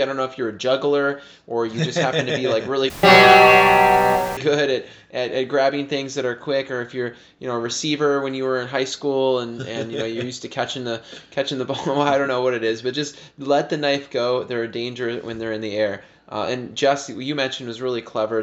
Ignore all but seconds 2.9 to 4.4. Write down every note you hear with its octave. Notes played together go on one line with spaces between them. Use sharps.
B2 F#3 G3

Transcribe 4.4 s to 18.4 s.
good at, at, at grabbing things that are quick, or if you're you know a receiver when you were in high school and, and you know you're used to catching the catching the ball. I don't know what it is, but just let the knife go. They're a danger when they're in the air. Uh, and Jess, what you mentioned was really clever.